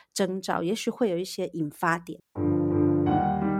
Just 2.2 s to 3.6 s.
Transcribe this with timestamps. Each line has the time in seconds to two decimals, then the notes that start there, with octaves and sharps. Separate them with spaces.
2.35 G2 D3 F3
2.70 G2 D3 F3
3.06 D#2 D#3 G3 F#5
3.41 D#3 G3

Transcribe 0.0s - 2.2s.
征兆，也许会有一些引发点。